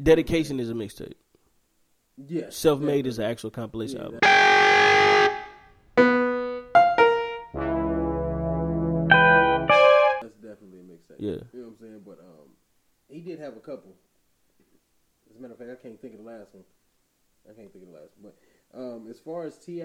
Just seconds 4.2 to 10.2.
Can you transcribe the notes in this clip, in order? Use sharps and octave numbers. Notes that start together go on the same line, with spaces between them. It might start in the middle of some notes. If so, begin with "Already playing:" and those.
G#4 G5
B3
F5
A#4
C#2 E3
B4 G5
C5 D5 G#5